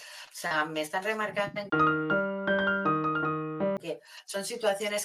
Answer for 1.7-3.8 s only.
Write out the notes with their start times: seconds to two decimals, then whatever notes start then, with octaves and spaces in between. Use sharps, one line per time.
1.72 D#3 F6
1.80 D#6
1.87 F6
2.10 G3 F6
2.47 G3 G6
2.59 G6
2.67 F6
2.85 D#3 D#6
3.04 D#6
3.15 F6
3.23 D#3 D#6
3.60 G3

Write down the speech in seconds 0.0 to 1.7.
O sea, me están remarcando en